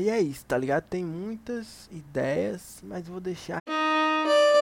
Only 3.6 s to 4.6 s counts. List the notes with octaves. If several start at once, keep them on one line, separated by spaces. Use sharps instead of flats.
D#4
D5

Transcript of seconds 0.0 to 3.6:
e é isso, tá ligado? Tem muitas ideias, mas vou deixar